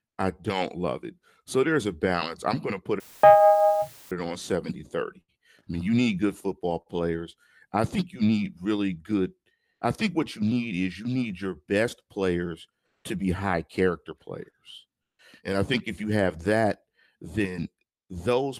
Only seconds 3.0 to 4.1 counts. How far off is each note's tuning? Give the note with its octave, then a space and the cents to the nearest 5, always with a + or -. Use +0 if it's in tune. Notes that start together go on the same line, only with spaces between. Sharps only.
D#5 +0 G#5 -35